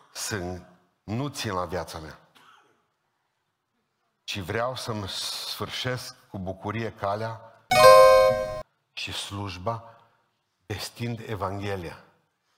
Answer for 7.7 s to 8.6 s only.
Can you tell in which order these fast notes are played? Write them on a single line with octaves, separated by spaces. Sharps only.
F#5 D#5 C6 C5